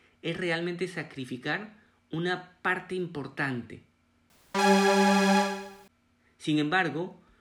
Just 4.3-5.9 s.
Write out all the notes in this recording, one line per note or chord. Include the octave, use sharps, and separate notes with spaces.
G3 G#5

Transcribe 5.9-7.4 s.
Sin embargo,